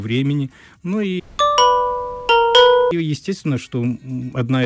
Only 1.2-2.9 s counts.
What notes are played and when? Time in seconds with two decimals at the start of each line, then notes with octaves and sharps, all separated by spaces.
1.39 D5 D6
1.58 B4 B5
2.29 A#4 A#5
2.55 B4 B5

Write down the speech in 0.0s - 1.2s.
времени. Ну и